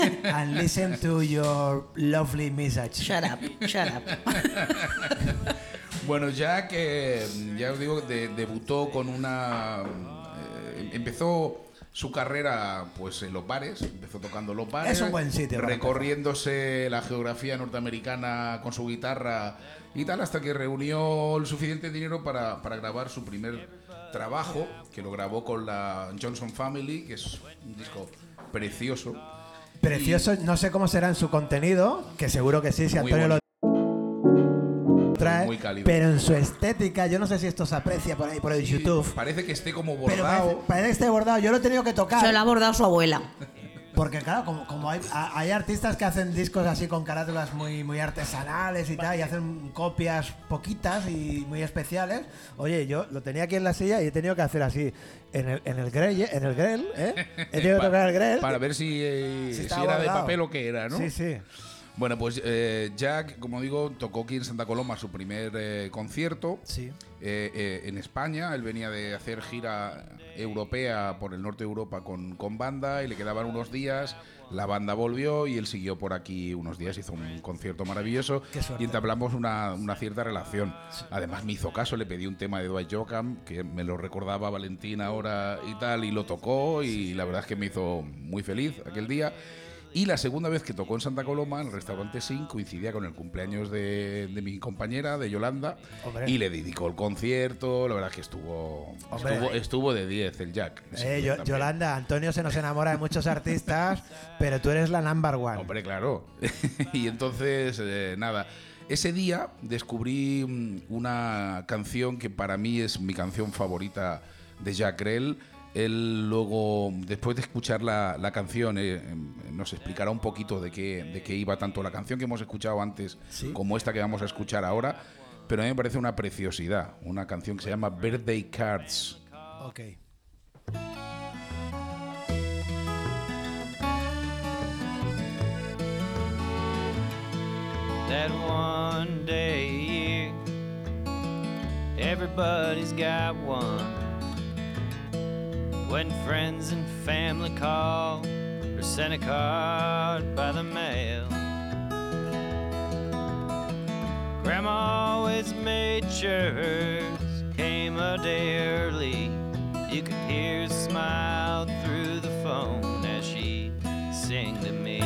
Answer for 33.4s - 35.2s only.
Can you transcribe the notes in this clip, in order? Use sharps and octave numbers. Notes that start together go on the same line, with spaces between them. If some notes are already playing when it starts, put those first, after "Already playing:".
E3 A3 C#4
D3 F#3 A#3 C#4 F#4
F#2 C#3 F#3 A#3 D#4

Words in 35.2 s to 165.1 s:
trae. muy pero en su estética, yo no sé si esto se aprecia por ahí, por el YouTube. Parece que esté como Pero parece, bordado. parece que esté bordado. Yo lo he tenido que tocar. Se lo ha bordado su abuela. Porque claro, como, como hay, a- hay artistas que hacen discos así con carátulas muy, muy artesanales y tal, y hacen copias poquitas y muy especiales. Oye, yo lo tenía aquí en la silla y he tenido que hacer así en el, en el grell, en el grell, ¿eh? He tenido que tocar el grell. Para ver si, eh, si si era de papel o qué era, ¿no? Sí, sí. Bueno, pues eh, Jack, como digo, tocó aquí en Santa Coloma su primer eh, concierto. Sí. Eh, eh, en España, él venía de hacer gira europea por el norte de Europa con, con banda y le quedaban unos días. La banda volvió y él siguió por aquí unos días, hizo un concierto maravilloso y entablamos una, una cierta relación. Además, me hizo caso, le pedí un tema de Dwight Yoakam que me lo recordaba Valentina ahora y tal, y lo tocó y la verdad es que me hizo muy feliz aquel día. Y la segunda vez que tocó en Santa Coloma, en el restaurante Sin, coincidía con el cumpleaños de, de mi compañera, de Yolanda, Hombre. y le dedicó el concierto. La verdad es que estuvo, estuvo, estuvo de 10 el Jack. Eh, Yo-. Yolanda, Antonio se nos enamora de muchos artistas, pero tú eres la number one. Hombre, claro. y entonces, eh, nada. Ese día descubrí mm, una canción que para mí es mi canción favorita de Jack Grell. Él luego, después de escuchar la, la canción, eh, em, nos explicará un poquito de qué, de qué iba tanto la canción que hemos escuchado antes Sí. como esta que vamos a escuchar ahora. Pero a mí me parece una preciosidad, una canción que se llama Birthday Cards. Ok. that one day a year. Everybody's got one. When friends and family call or send a card by the mail. Grandma always made sure hers came a day early. You could hear her smile through the phone as she sang to me.